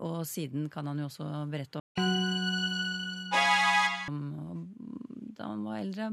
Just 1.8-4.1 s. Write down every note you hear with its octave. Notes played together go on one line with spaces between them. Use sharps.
F#3 F#6
F5 G#5 B5 C#6 D#6